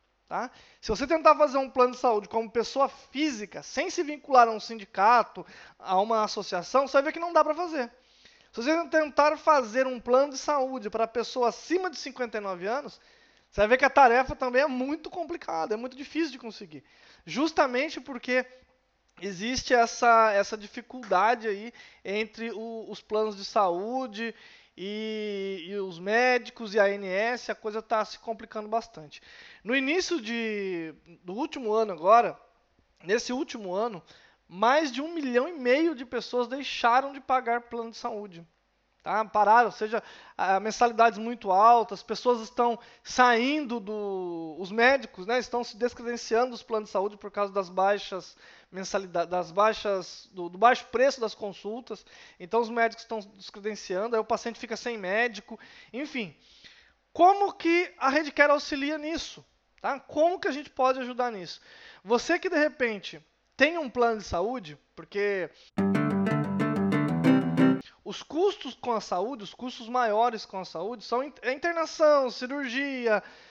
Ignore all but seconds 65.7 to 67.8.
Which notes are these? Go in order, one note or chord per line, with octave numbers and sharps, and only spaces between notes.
G2
D3 A3
G2
D3 A3
G2
D3 A3
G2
D3 A3
E2
C3 E3 G3 C4
E2
C3 E3 G3 C4